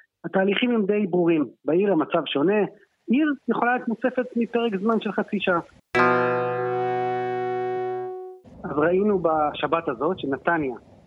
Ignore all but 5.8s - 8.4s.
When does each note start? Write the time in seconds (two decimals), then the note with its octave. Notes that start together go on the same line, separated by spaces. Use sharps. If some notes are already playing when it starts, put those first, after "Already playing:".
5.95 B2 F3 E4
6.60 F#4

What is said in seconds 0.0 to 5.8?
התהליכים הם די ברורים. בעיר המצב שונה, עיר יכולה להיות מוצפת מפרק זמן של חצי שעה.